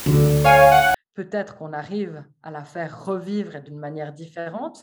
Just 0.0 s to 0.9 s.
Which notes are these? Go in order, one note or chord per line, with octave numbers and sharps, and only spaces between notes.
D2 D3
C#5 F5 G#5
F#5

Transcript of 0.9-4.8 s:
peut-être qu'on arrive à la faire revivre d'une manière différente.